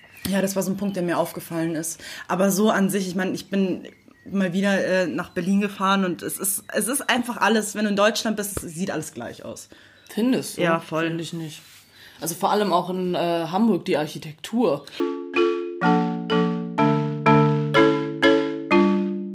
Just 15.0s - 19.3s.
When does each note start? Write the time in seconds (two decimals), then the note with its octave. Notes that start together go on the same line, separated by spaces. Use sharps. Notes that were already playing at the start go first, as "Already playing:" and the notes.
Already playing: C#4 F4 A4
15.34 C#4 F4 A4
15.82 F3 A#3 D4 A4
16.30 F3 A#3 D4 A4
16.78 D3 A3 D4
17.26 D3 A3 D4
17.74 C#4 E4 A4 C#5
18.22 C#4 E4 A4 C#5
18.71 G3 D4 F4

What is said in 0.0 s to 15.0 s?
ja, das war so ein Punkt, der mir aufgefallen ist. Aber so an sich, ich meine, ich bin mal wieder äh, nach Berlin gefahren und es ist, es ist einfach alles, wenn du in Deutschland bist, sieht alles gleich aus. Findest du? Ja, voll. Finde ich nicht. Also vor allem auch in äh, Hamburg die Architektur.